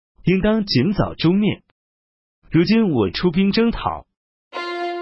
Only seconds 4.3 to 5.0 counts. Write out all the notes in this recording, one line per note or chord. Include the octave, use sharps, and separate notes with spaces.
F4